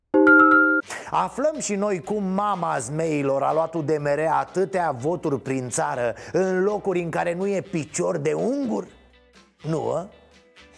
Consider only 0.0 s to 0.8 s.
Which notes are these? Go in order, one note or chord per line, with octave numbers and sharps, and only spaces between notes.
D#4 G4 C5
F6
E6
F6